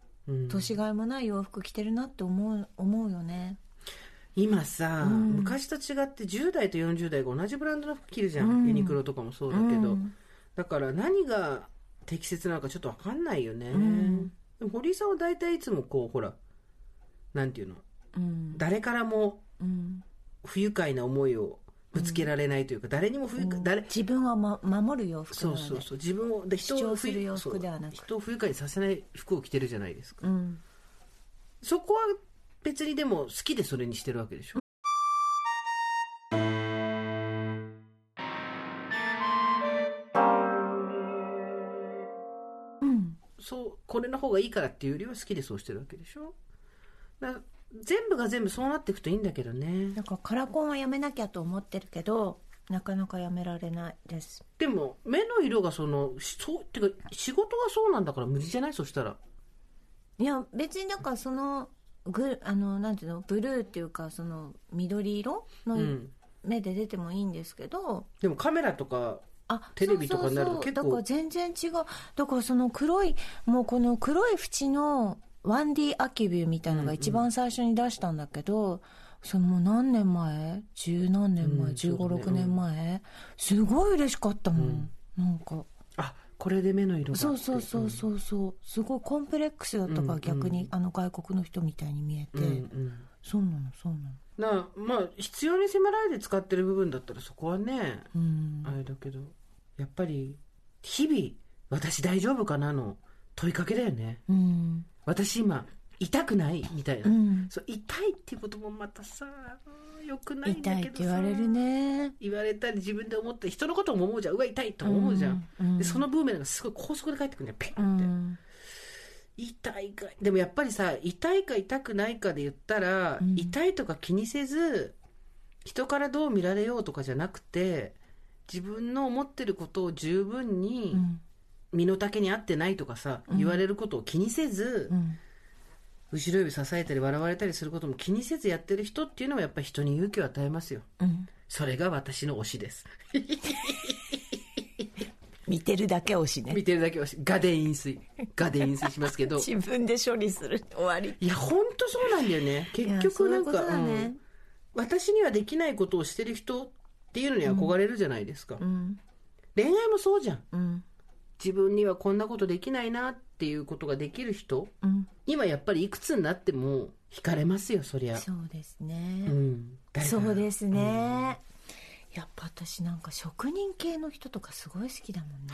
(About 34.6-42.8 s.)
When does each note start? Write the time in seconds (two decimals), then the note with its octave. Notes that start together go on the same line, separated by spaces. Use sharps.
34.85 D6
35.46 A#5
35.66 A#5
36.31 A2 E4
38.19 F#3 C4 D#4
38.91 A3 A#3 A6
39.20 C6
39.61 D5
40.15 G3 A#3 C4 C#4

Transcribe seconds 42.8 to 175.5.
うん。そう、これの方がいいからっていうよりは好きでそうしてるわけでしょ。だ全部が全部そうなっていくといいんだけどねだ。からカラコンはやめなきゃと思ってるけど、なかなかやめられないです。でも、目の色がその、しそう、てか、仕事がそうなんだから無理じゃない？そしたら。いや、別になんかその、ぐ、あの、なんていうの、ブルーっていうか、その、緑色のうん目で出てもいいんですけど、でもカメラとか、あ、テレビとかになると結構だから全然違う。だからその黒い、もうこの黒い縁の 1D アキビューみたいなのが一番最初に出したんだけど、そのもう何年前？十何年前、うん15、そうだね6年前、すごい嬉しかったもん。なんか。あ、これで目の色が。そうそうそうそうそう。すごいコンプレックスだったから逆に、あの外国の人みたいに見えて。うんうん。そうなの、そうなの。なまあ、必要に迫られて使ってる部分だったらそこはね、うん。あれだけど、やっぱり、日々、私大丈夫かなの問いかけだよね。うん。私今、痛くないみたいな、うんそう。痛いっていうこともまたさ、うん良くないんだ痛いっけどさ。て言われるね。言われたり自分で思って、人のことも思うじゃん。うわ、痛いとも思うじゃん。うんうんで、そのブーメランがすごい高速で帰ってくるんだよ。ピうンって。ん。痛いか。でもやっぱりさ、痛いか痛くないかで言ったら、うん痛いとか気にせず、人からどう見られようとかじゃなくて、自分の思ってることを十分に、うん。身の丈に合ってないとかさ、言われることを気にせず、うん。後ろ指支えたり笑われたりすることも気にせずやってる人っていうのはやっぱり人に勇気を与えますよ。うん。それが私の推しです。見てるだけ推しね。見てるだけ推し。ガで飲水。ガで飲水しますけど。自分で処理する。終わり。いや、ほんとそうなんだよね。結局なんか、ねうん私にはできないことをしてる人っていうのに憧れるじゃないですか。うん。恋愛もそうじゃん。うん。自分にはこんなことできないなっていうことができる人うん。にはやっぱりいくつになっても惹かれますよ、そりゃ。そうですうね。ん。誰かそうですね。やっぱ私なんか職人系の人とかすごい好きだもんね。